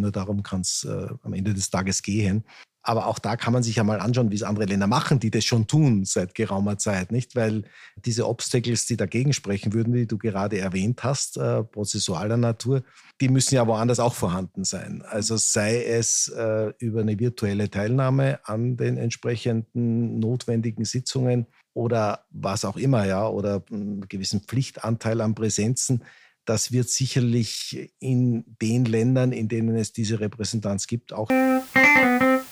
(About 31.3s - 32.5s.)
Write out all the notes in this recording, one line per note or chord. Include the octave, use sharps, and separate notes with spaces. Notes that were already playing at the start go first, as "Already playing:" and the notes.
Already playing: C4
C4
D4
C4
B3
C4